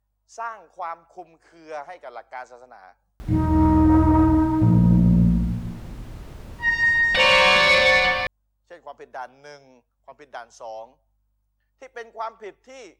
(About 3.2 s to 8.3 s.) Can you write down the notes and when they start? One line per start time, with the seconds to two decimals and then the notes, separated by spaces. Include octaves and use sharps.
3.28 E1 B1 D#4
4.61 A#1 A2
6.61 A#5
7.16 C5 D5 F#5 A#5 C#6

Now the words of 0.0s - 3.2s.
สร้างความคุมเครือให้กับหลักการศาสนา